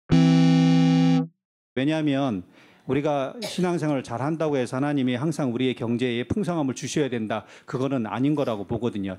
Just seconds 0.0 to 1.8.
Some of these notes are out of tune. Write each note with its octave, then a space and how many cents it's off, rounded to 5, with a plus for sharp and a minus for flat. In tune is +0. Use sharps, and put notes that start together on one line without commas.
E3 -5 C4 +0